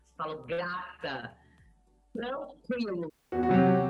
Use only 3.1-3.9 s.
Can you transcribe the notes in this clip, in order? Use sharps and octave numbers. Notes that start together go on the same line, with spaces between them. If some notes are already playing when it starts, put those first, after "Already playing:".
E2 F#4
F#4
C3 F#3 G4